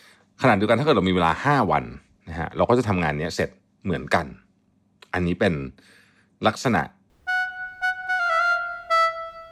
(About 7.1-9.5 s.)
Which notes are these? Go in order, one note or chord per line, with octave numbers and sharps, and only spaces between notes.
F#5
F#5
F#5
F5
E5
F5
E5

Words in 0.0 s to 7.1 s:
ขณะเดียวกันถ้าเกิดเรามีเวลา 5 วัน นะฮะเราก็จะทำงานนี้เสร็จเหมือนกันอันนี้เป็นลักษณะ